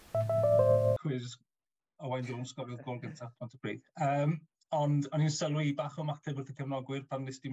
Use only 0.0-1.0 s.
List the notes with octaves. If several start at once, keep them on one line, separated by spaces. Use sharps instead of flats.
A2 E5
A2 E5
A2 D5
A2 C5
A2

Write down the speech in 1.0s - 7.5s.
quiz, Owain Jones gorfod gol gyntaf Pontypridd. Um, ond o'n i'n sylwi bach o mateb wrth y cefnogwyr pan nes di